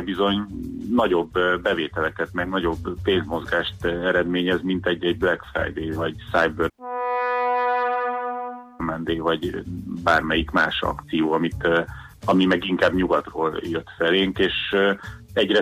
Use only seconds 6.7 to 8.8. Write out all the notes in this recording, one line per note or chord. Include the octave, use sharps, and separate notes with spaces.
B3